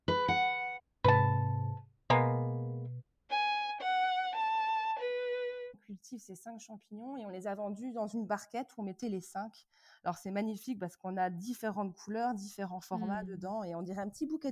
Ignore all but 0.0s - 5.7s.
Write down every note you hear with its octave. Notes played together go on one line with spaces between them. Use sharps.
B4
F#5
G#2 C3 B4 A5
B2 G#3 A#3 B3
G#5
F#5
A5
B4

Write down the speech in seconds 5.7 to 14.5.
cultive ces cinq champignons et on les a vendus dans une barquette où on mettait les cinq. Alors c'est magnifique parce qu'on a différentes couleurs, différents formats mmh. dedans et on dirait un petit bouquet